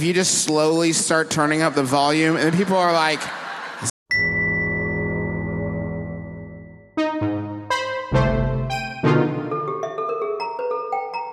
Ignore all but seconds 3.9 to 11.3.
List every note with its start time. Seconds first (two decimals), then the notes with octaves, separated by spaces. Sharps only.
4.11 G#1 E2 B6
6.97 D#4
7.21 G#2
7.70 C5 B5
8.11 G1 C2 C3 A3 C5
8.70 G5 D#7
9.03 B2 D3 D#3 D#4 F4
9.51 A4
9.68 G4
9.83 E5
9.98 A4
10.09 A#4
10.22 G#4
10.40 A#5
10.59 B4
10.71 A4
10.92 G5
11.14 A#5